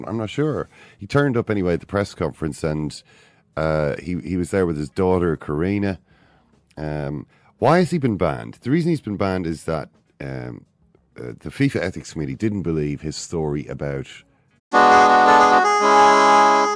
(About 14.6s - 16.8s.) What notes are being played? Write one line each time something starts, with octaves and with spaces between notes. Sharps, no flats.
G#3 B3 D4 F#4
G#4
F#4
A4
G#4
F#4
G#4
G#3 C#4 E4